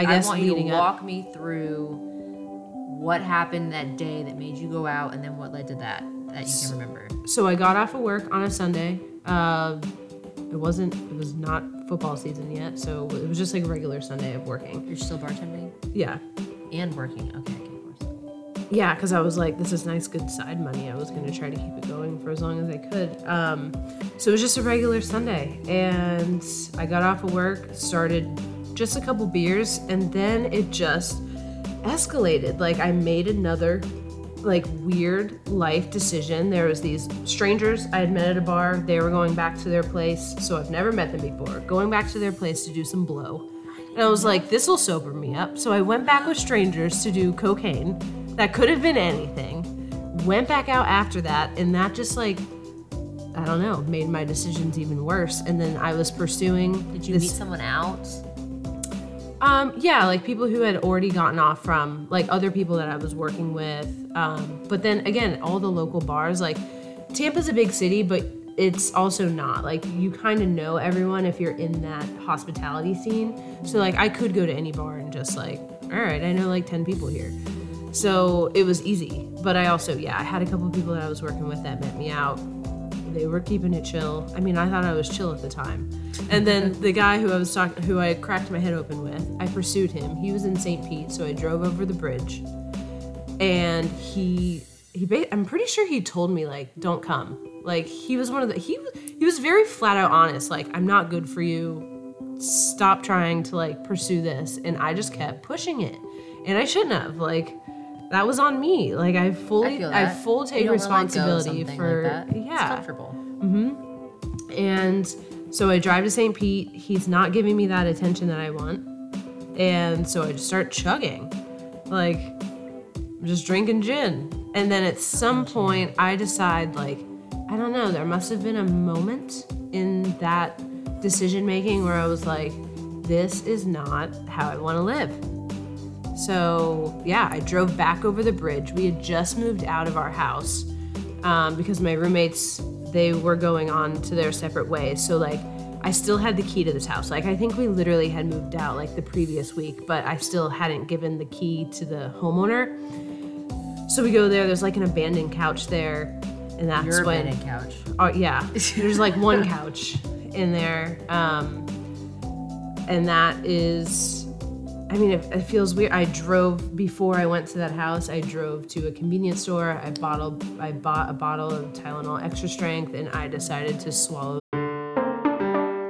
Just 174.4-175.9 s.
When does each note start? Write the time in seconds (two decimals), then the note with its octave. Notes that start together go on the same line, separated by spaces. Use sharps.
174.53 D3
174.96 A#3 C4
175.25 D4
175.40 G3
175.54 D4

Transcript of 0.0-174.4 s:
I, guess want you to leading up. walk me through what happened that day that made you go out, and then what led to that that you can remember. So I got off of work on a Sunday. Uh, it wasn't. It was not football season yet, so it was just like a regular Sunday of working. You're still bartending Yeah, and working. Okay, okay, of course. Yeah, because I was like, this is nice, good side money. I was going to try to keep it going for as long as I could. Um, so it was just a regular Sunday. And I got off of work, started just a couple beers, and then it just escalated. Like, I made another like weird life decision. There was these strangers I had met at a bar. They were going back to their place, so I've never met them before. Going back to their place to do some blow. And I was like, this will sober me up. So I went back with strangers to do cocaine. That could have been anything. Went back out after that, and that just like, I don't know, made my decisions even worse. And then I was pursuing. Did you this- meet someone out? Um, yeah, like people who had already gotten off from like other people that I was working with. Um, but then again, all the local bars, like Tampa's a big city, but it's also not. Like you kind of know everyone if you're in that hospitality scene. So like I could go to any bar and just like, all right, I know like 10 people here. So it was easy. But I also, yeah, I had a couple of people that I was working with that met me out. They were keeping it chill. I mean, I thought I was chill at the time. And then the guy who I was talking, who I cracked my head open with, I pursued him. He was in St. Pete, so I drove over the bridge. and he he ba- I'm pretty sure he told me like don't come. Like he was one of the he was he was very flat out honest like I'm not good for you. Stop trying to like pursue this and I just kept pushing it. And I shouldn't have. Like that was on me. Like I fully I I full take don't wanna let go of responsibility for like that. It's yeah. comfortable. Mhm. And so I drive to St. Pete. He's not giving me that attention that I want. And so I just start chugging. Like, I'm just drinking gin. And then at some point, I decide, like, I don't know, there must have been a moment in that decision making where I was like, this is not how I want to live. So, yeah, I drove back over the bridge. We had just moved out of our house um, because my roommates, they were going on to their separate ways. So, like, I still had the key to this house. Like, I think we literally had moved out like the previous week, but I still hadn't given the key to the homeowner. So we go there, there's like an abandoned couch there. And that's Your when. abandoned couch. Oh yeah, there's like one couch in there, um, and that is. I mean, it, it feels weird. I drove before I went to that house. I drove to a convenience store. I bottled, I bought a bottle of Tylenol Extra Strength, and I decided to swallow